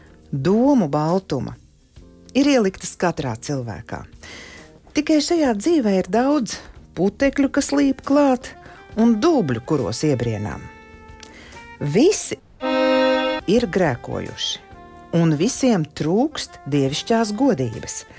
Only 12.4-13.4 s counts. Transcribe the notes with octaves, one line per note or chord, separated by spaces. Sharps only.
C4 D#4